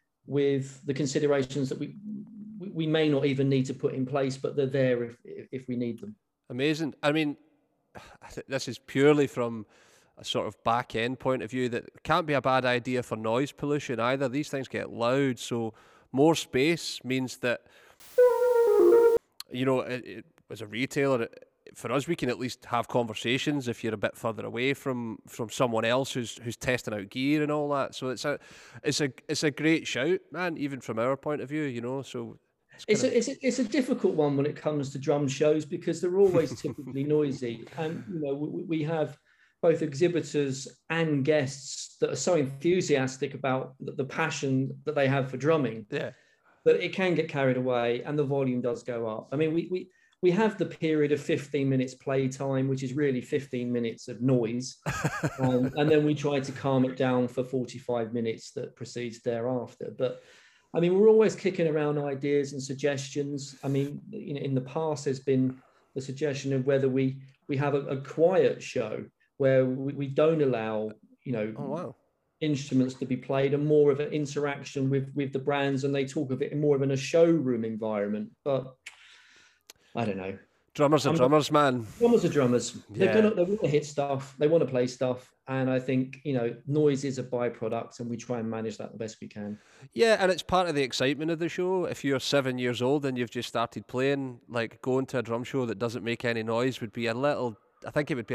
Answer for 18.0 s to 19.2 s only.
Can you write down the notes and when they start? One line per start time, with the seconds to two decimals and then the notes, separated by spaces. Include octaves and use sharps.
18.18 B4
18.30 A#4
18.42 A#4
18.55 A#4
18.67 G#4
18.80 F4
18.92 A#4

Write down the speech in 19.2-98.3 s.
you know, it, it, as a retailer, for us, we can at least have conversations if you're a bit further away from from someone else who's who's testing out gear and all that. So it's a it's a it's a great shout, man. Even from our point of view, you know. So it's, it's a, it's a, it's a difficult one when it comes to drum shows because they're always typically noisy, and you know we, we have both exhibitors and guests that are so enthusiastic about the, passion that they have for drumming. Yeah. That it can get carried away, and the volume does go up. I mean, we we we have the period of 15 minutes playtime, which is really 15 minutes of noise. um, and then we try to calm it down for 45 minutes that proceeds thereafter. But I mean, we're always kicking around ideas and suggestions. I mean, you know, in the past, there's been the suggestion of whether we we have a, a quiet show where we, we, don't allow, you know, oh, wow. instruments to be played and more of an interaction with with the brands, and they talk of it in more of in a showroom environment. But I don't know. Drummers are drummers, man. Drummers are drummers. Yeah. They're gonna, they want to hit stuff. They want to play stuff, and I think you know noise is a byproduct, and we try and manage that the best we can. Yeah, and it's part of the excitement of the show. If you're seven years old and you've just started playing, like going to a drum show that doesn't make any noise would be a little I think it would be